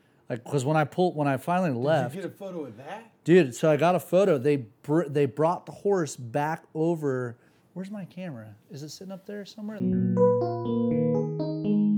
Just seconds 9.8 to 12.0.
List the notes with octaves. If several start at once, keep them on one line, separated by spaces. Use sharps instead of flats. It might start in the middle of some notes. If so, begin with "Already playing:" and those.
Already playing: A#2 F#3 B3
A#2
B4
F4
A#3
D#3
G#4
D#4
G#3